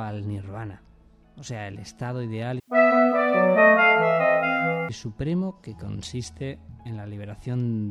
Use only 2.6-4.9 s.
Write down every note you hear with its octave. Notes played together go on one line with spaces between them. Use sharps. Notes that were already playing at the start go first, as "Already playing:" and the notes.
B3 E5
B3
B3 D5
F#3
A3 D#5
A3 F5
E3 E5
C4 D#5
C4 F5
E3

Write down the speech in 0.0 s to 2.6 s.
al nirvana, o sea, el estado ideal